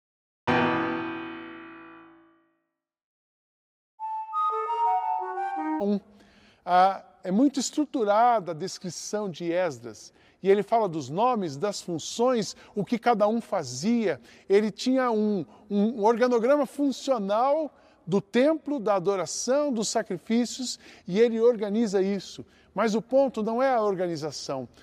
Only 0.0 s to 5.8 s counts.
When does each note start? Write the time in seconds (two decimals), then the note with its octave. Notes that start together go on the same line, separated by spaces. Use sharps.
0.47 A1 B2 B3 G5
4.00 A5
4.33 D#6
4.51 A4
4.67 A#5
4.86 F#5
5.01 A5
5.20 F#4
5.36 G5
5.56 D#4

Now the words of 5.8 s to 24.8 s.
um. Ah, é muito estruturada a descrição de Esdras. E ele fala dos nomes, das funções, o que cada um fazia. Ele tinha um, um organograma funcional do templo, da adoração, dos sacrifícios, e ele organiza isso. Mas o ponto não é a organização,